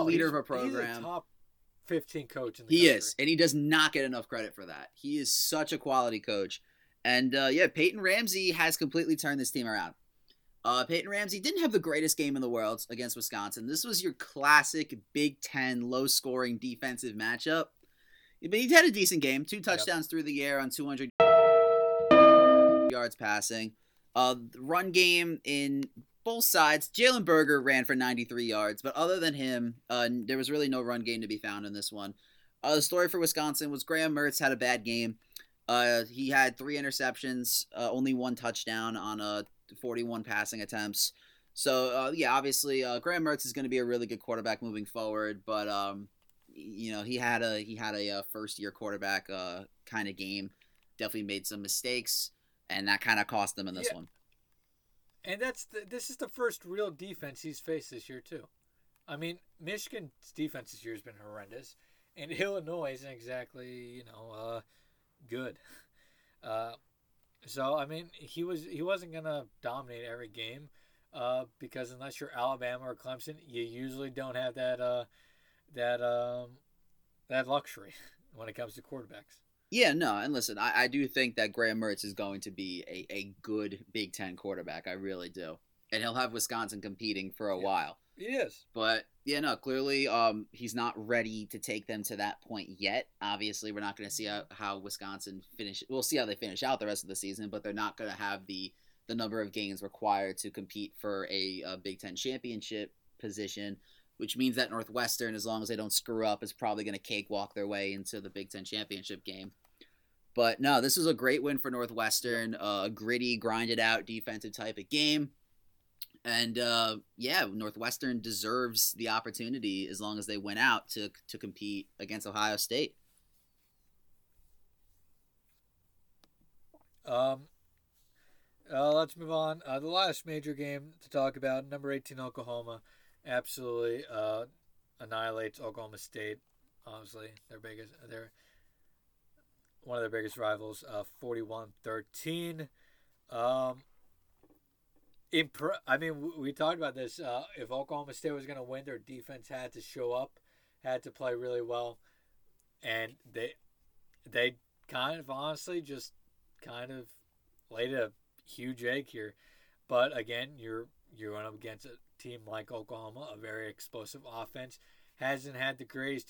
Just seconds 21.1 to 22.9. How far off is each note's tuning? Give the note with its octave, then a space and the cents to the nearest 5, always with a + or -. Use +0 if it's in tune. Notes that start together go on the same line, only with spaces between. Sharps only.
A#4 +0 E5 +0
C4 +0 E4 -15 D#5 -40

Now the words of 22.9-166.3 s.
yards passing. Uh, run game in both sides. Jalen Berger ran for 93 yards, but other than him, uh, there was really no run game to be found in this one. Uh, the story for Wisconsin was Graham Mertz had a bad game. Uh, he had three interceptions, uh, only one touchdown on uh, 41 passing attempts. So uh, yeah, obviously uh, Graham Mertz is going to be a really good quarterback moving forward, but um, you know he had a he had a, a uh, first year quarterback uh, kind of game. Definitely made some mistakes, and that kind of cost them in this yeah. one. And that's the, this is the first real defense he's faced this year too. I mean, Michigan's defense this year has been horrendous, and Illinois isn't exactly you know uh, good. Uh, so I mean, he was he wasn't gonna dominate every game uh, because unless you're Alabama or Clemson, you usually don't have that uh, that um, that luxury when it comes to quarterbacks. Yeah, no, and listen, I, I do think that Graham Mertz is going to be a, a good Big Ten quarterback. I really do. And he'll have Wisconsin competing for a yeah, while. He is. But yeah, no, clearly um, he's not ready to take them to that point yet. Obviously, we're not going to see how, how Wisconsin finish. We'll see how they finish out the rest of the season, but they're not going to have the the number of games required to compete for a, a Big Ten championship position which means that Northwestern, as long as they don't screw up, is probably going to cakewalk their way into the Big Ten championship game. But no, this was a great win for Northwestern. A gritty, grinded out defensive type of game. And uh, yeah, Northwestern deserves the opportunity as long as they went out to to compete against Ohio State. Um, uh, let's move on. Uh, the last major game to talk about, number 18 Oklahoma, absolutely uh, annihilates Oklahoma State. Obviously, their biggest, their one of their biggest rivals, uh, 41-13. Um, impre- I mean, we talked about this. Uh, if Oklahoma State was going to win, their defense had to show up, had to play really well, and they they kind of honestly just kind of laid a huge egg here. But again, you're you're going up against a team like Oklahoma, a very explosive offense. Hasn't had the greatest